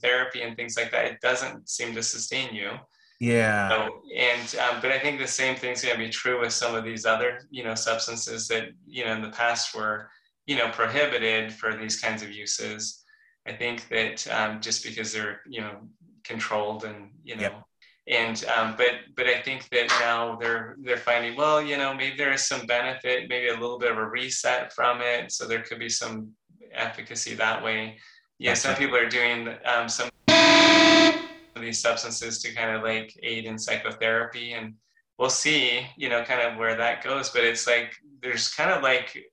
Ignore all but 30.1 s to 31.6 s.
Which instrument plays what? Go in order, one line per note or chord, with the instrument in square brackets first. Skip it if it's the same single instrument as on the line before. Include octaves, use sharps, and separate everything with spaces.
[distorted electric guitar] D#4 E4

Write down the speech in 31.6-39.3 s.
of these substances to kind of like aid in psychotherapy and we'll see you know kind of where that goes but it's like there's kind of like